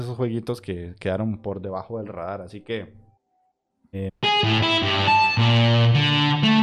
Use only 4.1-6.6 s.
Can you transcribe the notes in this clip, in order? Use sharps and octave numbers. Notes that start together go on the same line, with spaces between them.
G#4
A2
E4
G2
A5
A#2
D3
A3